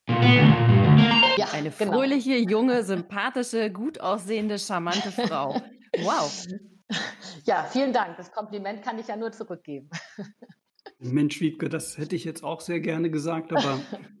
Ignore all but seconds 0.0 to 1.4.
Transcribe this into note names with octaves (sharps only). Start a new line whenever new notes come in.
A#2
B3
D2
A#2
G2
D2
A#3
A#5
C5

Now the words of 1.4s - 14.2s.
Ja, Eine genau. fröhliche, junge, sympathische, gut aussehende, charmante Frau. Wow. Ja, vielen Dank. Das Kompliment kann ich ja nur zurückgeben. Mensch, Wiebke, das hätte ich jetzt auch sehr gerne gesagt, aber